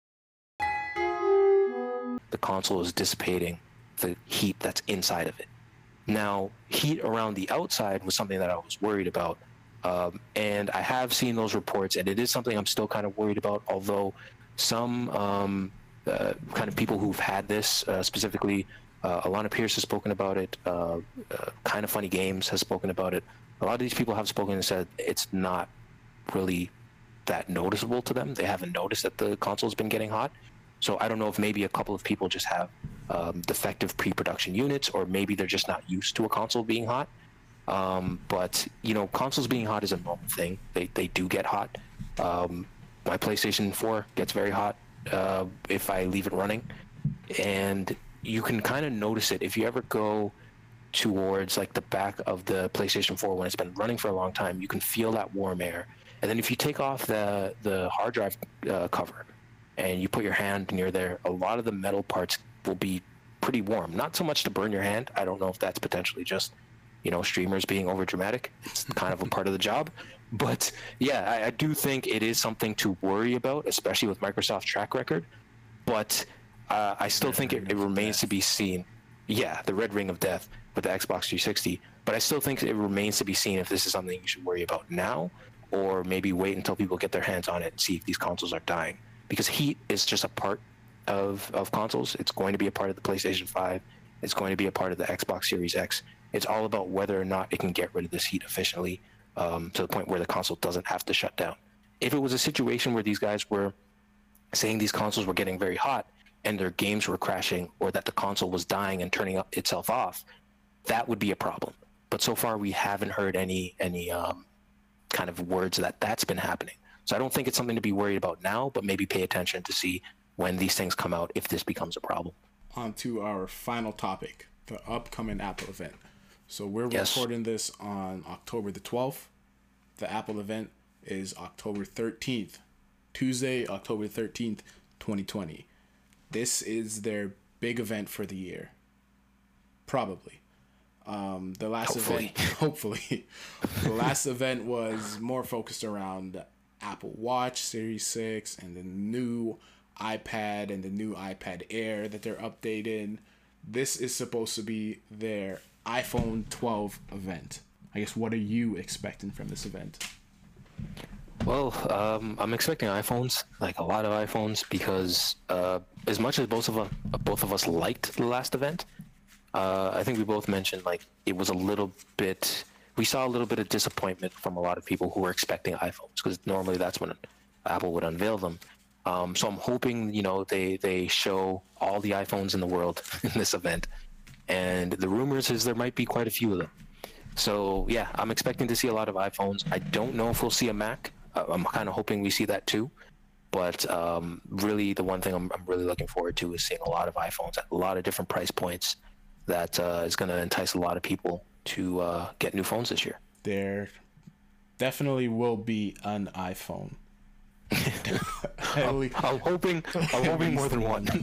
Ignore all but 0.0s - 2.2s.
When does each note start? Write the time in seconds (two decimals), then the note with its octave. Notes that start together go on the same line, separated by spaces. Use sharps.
0.60 G#5 B6
0.96 F4 G#4 C7
1.21 G4
1.67 B3